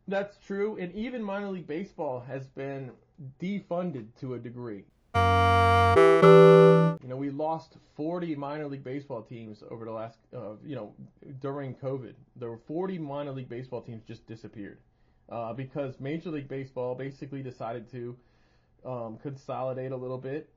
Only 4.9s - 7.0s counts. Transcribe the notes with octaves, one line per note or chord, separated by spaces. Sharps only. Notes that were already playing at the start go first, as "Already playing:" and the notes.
F#2 A#3
E3 G4
E3 D4 G4 B4 E6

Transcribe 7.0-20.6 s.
You know, we lost 40 minor league baseball teams over the last, uh, you know, during COVID. There were 40 minor league baseball teams just disappeared uh, because Major League Baseball basically decided to um, consolidate a little bit.